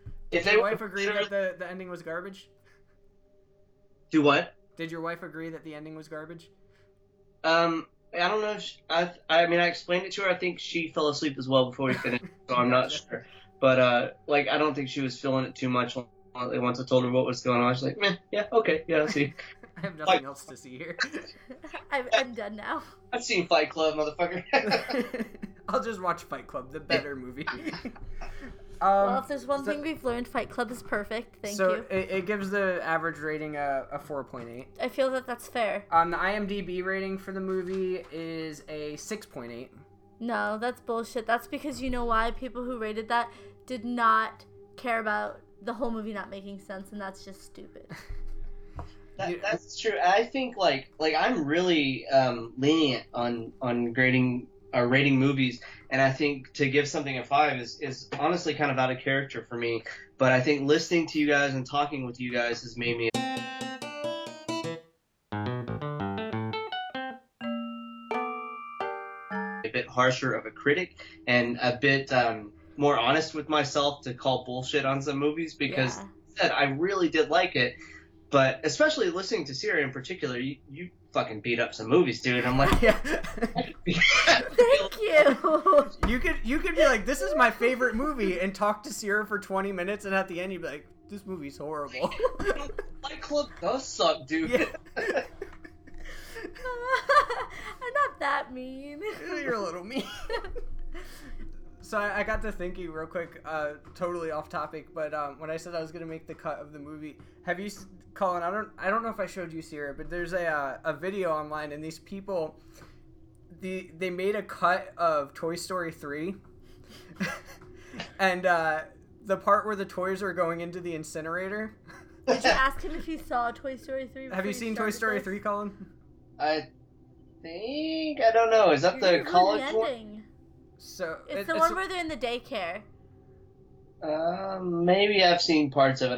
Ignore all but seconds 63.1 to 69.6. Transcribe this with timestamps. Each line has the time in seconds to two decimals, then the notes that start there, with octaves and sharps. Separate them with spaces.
63.14 C4
63.37 C4
63.61 C4
63.82 D4
64.04 E4
64.26 D#4
64.48 E4
64.64 E3
65.32 G#2
65.46 B2
65.68 A1
65.82 D3
66.00 G2
66.18 A3
66.33 A2
66.53 A4
66.72 F#5
66.95 C4
67.41 A#3 D5 E6 F7
68.11 B3 A4 D6 D#6 D7
68.80 G4 A#4 D5 A5 F6 G6 C7
69.31 G3 A4 G#5 A#5 G#6 A6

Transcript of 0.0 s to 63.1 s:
if Did your wife agree sure- that the, the ending was garbage? do what? Did your wife agree that the ending was garbage? Um, I don't know. If she, I, I mean, I explained it to her. I think she fell asleep as well before we finished, so I'm not sure. But uh, like, I don't think she was feeling it too much. Once I told her what was going on, she's like, "Meh, yeah, okay, yeah, I see. I have nothing Like- else to see here. I'm, I'm done now. I've seen Fight Club, motherfucker." I'll just watch Fight Club, the better movie. Um, Well, if there's one so- thing we've learned, Fight Club is perfect. Thank so you. It, it gives the average rating a, a 4.8. I feel that that's fair. Um, the IMDb rating for the movie is a 6.8. No, that's bullshit. That's because you know why people who rated that did not care about the whole movie not making sense, and that's just stupid. That, that's true. I think like like I'm really um, lenient on on grading or rating movies, and I think to give something a five is is honestly kind of out of character for me. But I think listening to you guys and talking with you guys has made me